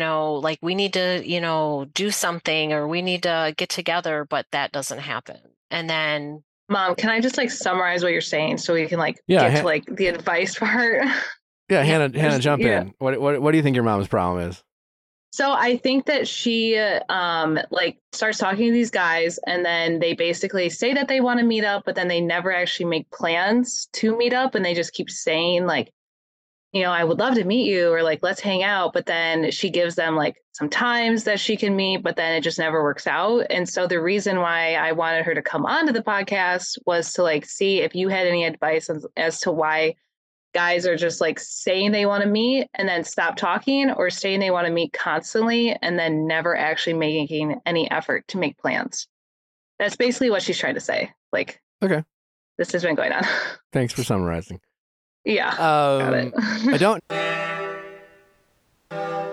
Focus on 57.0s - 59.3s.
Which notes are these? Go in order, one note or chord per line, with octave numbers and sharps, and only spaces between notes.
E3 G3
E3 G3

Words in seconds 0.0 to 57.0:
know like we need to you know do something or we need to get together but that doesn't happen and then Mom, can I just like summarize what you're saying so we can like Yeah, get ha- to like the advice part? Yeah, Hannah, Hannah, jump yeah. in. What, what, what do you think your mom's problem is? So I think that she um like starts talking to these guys and then they basically say that they want to meet up, but then they never actually make plans to meet up and they just keep saying like, you know, I would love to meet you or like let's hang out, but then she gives them like some times that she can meet, but then it just never works out. And so the reason why I wanted her to come onto the podcast was to like see if you had any advice as, as to why guys are just like saying they want to meet and then stop talking or saying they want to meet constantly and then never actually making any effort to make plans. That's basically what she's trying to say. Like, Okay. this has been going on. Thanks for summarizing. yeah. got Um, it. I don't